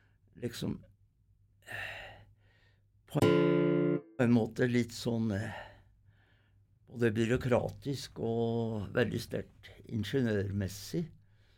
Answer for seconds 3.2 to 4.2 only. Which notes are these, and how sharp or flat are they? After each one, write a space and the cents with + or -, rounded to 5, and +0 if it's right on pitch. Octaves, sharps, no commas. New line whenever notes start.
D3 -25 F3 +0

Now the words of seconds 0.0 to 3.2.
liksom eh, på